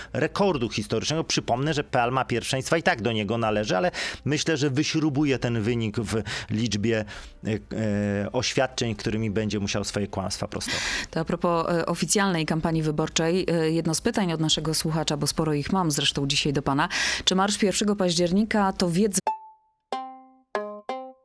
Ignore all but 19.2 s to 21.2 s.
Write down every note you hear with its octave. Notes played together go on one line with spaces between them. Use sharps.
A5
C4
G#3
C4